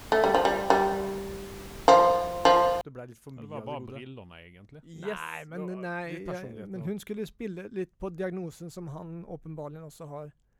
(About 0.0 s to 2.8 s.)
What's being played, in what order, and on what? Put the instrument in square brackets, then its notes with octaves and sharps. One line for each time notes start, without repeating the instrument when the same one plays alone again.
[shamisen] A3
G3
F3
G3
G3
F3
F3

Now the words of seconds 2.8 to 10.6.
Det ble litt for mye av Det var bare brillene, egentlig. Yes, nei, men, nei jeg, men hun skulle spille litt på diagnosen som han åpenbarlig også har.